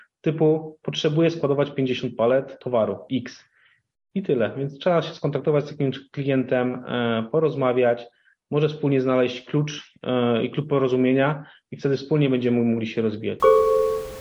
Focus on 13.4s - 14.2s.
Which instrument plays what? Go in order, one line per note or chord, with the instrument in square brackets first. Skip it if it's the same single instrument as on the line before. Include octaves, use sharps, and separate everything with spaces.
[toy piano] G#4 C5 D6 [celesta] A4 C#6